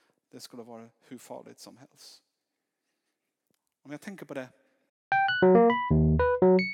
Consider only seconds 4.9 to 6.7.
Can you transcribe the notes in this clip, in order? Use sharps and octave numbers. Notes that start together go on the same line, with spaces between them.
G5
F#6
F#3
A#3
B5
D#2
B4
F#3
C#7